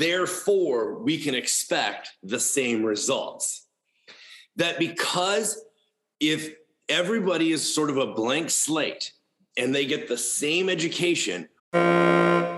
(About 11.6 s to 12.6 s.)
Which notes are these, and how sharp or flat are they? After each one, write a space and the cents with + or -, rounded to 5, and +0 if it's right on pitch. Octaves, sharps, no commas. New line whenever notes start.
F3 -15